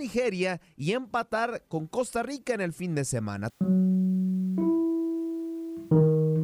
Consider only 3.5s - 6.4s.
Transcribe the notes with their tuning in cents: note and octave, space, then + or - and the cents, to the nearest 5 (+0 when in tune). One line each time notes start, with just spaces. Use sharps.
F#3 +15
E4 +0
D#3 +15